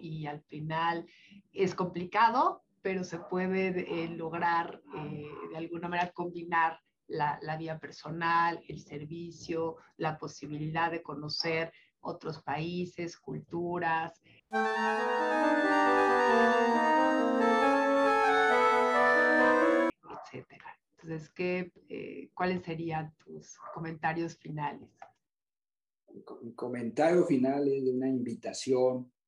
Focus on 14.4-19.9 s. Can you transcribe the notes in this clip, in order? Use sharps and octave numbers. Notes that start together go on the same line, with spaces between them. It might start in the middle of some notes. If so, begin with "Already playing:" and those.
A3 G5
A5
A3 A#5
G#5
B3 A#5
A#5
D#4 A5
G#5
D4 A5
A5
G4
A#5
B3 A5
G#5
B3 A5
A#5
A#3 A5
A#3 A#5
D#4
C4
A#3
A4 A5
C#4 G#5
A5
C#4
A5
A4 G#5
G5
A4 F#5
B3 E5
B3
B3 D5
D#4
B3 C5
E4 C#5